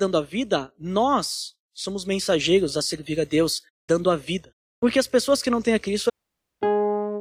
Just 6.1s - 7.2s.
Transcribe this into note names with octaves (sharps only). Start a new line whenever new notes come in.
G#3 G#4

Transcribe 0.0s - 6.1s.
dando a vida, nós somos mensageiros a servir a Deus, dando a vida. Porque as pessoas que não têm a Cristo,